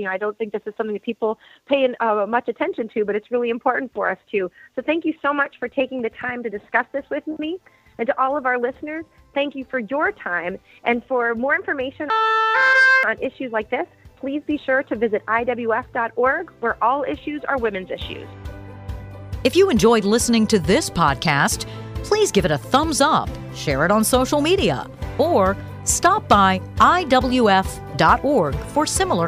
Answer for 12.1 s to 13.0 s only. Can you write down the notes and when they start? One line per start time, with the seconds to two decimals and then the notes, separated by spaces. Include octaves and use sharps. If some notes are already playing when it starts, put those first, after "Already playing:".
Already playing: A4
12.56 C5
12.75 C5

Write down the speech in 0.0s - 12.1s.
know, I don't think this is something that people pay uh, much attention to, but it's really important for us to. So thank you so much for taking the time to discuss this with me. And to all of our listeners, thank you for your time. And for more information